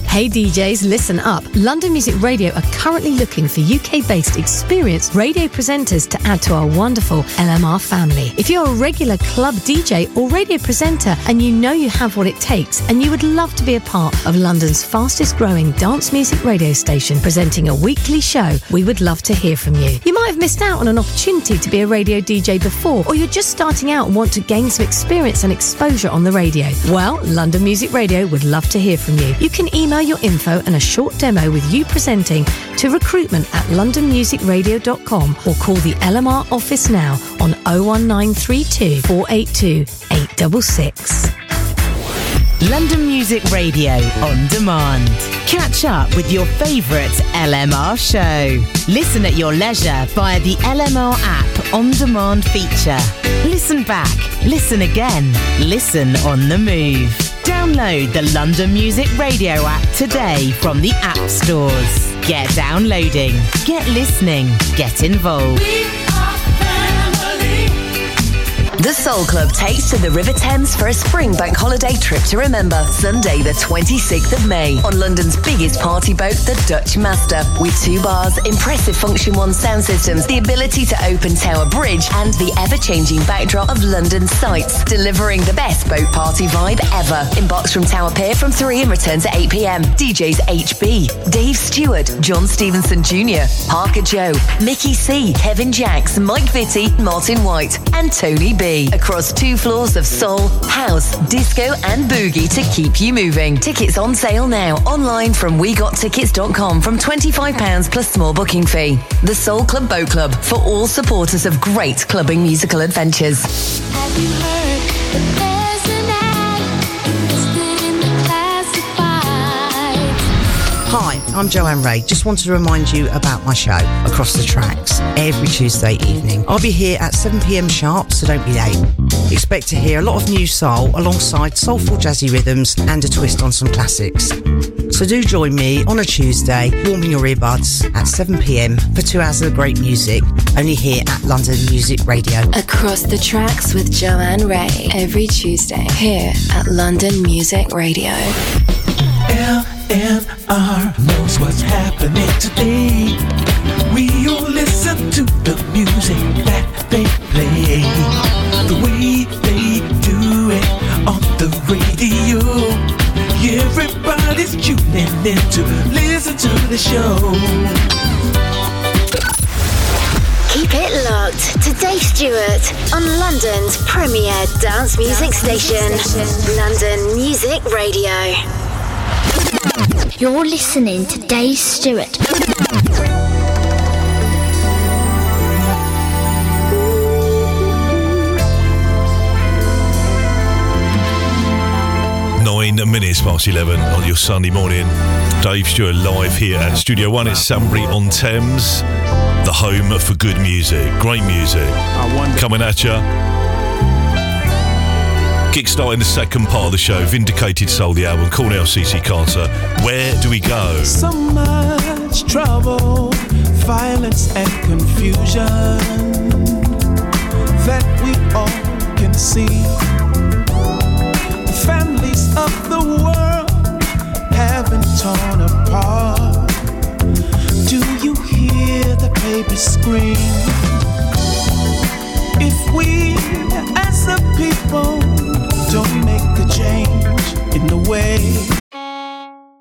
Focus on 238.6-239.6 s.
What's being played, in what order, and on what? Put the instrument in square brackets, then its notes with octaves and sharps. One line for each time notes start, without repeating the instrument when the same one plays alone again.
[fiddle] C#4